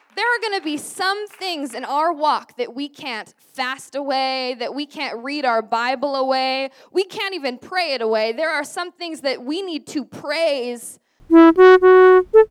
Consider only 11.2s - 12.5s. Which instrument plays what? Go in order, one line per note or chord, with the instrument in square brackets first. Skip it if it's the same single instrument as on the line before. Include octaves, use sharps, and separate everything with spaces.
[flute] E4
F#4
F#4
A4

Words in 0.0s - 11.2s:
there are going to be some things in our walk that we can't fast away, that we can't read our Bible away, we can't even pray it away. There are some things that we need to praise